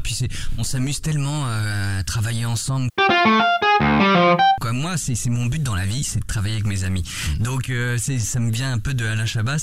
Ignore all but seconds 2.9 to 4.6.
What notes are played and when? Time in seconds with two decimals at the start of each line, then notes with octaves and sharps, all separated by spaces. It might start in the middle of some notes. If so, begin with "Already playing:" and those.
2.98 G4
3.10 F4
3.25 A3
3.40 F5
3.62 G#4
3.80 D2
4.00 G3
4.15 F3
4.39 G5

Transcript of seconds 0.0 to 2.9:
Puis c'est, on s'amuse tellement à travailler ensemble.